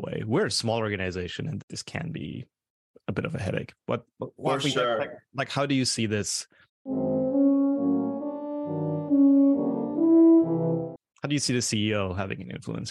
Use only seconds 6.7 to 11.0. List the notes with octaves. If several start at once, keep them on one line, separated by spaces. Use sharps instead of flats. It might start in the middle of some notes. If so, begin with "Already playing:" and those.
F#2 D#3 G#3 C4
C#4
A2 F#3 A#3 C#4
D4
G2 D#3 F#3
C#4
F2 D3 G3 A#3 D4
E4
F2 C3 E3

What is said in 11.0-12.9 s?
How do you see the CEO having an influence